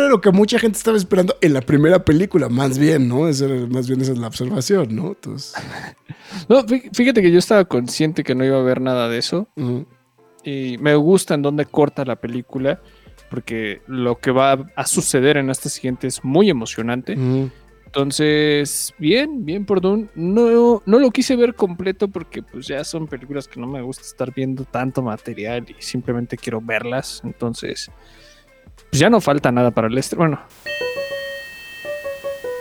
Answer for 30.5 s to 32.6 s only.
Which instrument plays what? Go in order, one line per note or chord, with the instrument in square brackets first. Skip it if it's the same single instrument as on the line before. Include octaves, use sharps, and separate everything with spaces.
[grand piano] D5 [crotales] A#6 E7 G7
[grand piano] B4
C#5
C#5
D5
C#5
C#5
B4